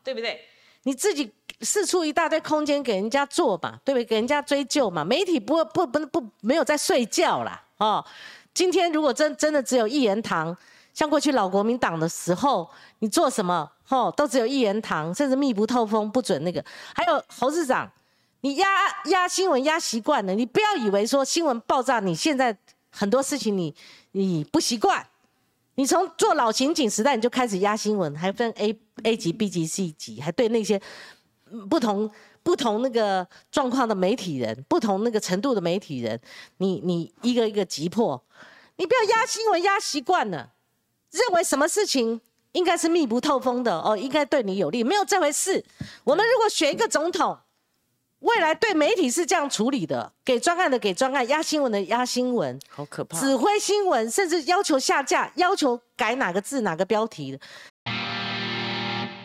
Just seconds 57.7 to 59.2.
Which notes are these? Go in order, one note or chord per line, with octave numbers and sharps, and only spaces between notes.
A#2 G3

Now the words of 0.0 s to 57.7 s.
对不对？你自己试出一大堆空间给人家做嘛？对不对？给人家追究嘛？媒体不不不不没有在睡觉啦，哦。今天如果真真的只有一言堂，像过去老国民党的时候，你做什么吼都只有一言堂，甚至密不透风，不准那个。还有侯市长，你压压新闻压习惯了，你不要以为说新闻爆炸，你现在很多事情你你不习惯，你从做老刑警时代你就开始压新闻，还分 A A 级、B 级、C 级，还对那些 不同。不同那个状况的媒体人，不同那个程度的媒体人，你你一个一个击破，你不要压新闻压习惯了，认为什么事情应该是密不透风的哦，应该对你有利，没有这回事。我们如果选一个总统，未来对媒体是这样处理的，给专案的给专案，压新闻的压新闻，好可怕。指挥新闻，甚至要求下架，要求改哪个字哪个标题的，